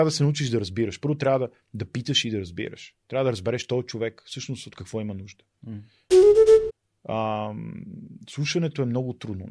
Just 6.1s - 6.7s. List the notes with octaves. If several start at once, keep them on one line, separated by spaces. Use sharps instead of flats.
F#4
G#4
A4
A4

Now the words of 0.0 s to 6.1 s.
да се научиш да разбираш. Първо трябва да, да питаш и да разбираш. Трябва да разбереш този човек всъщност от какво има нужда. М.